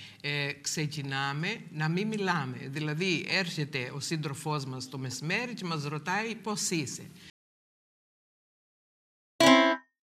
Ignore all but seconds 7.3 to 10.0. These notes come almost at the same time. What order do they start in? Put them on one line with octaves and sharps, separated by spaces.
E4 C#4 C4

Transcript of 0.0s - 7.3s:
ε, ξεκινάμε να μην μιλάμε. Δηλαδή, έρχεται ο σύντροφός μας το μεσημέρι και μας ρωτάει πώς είσαι,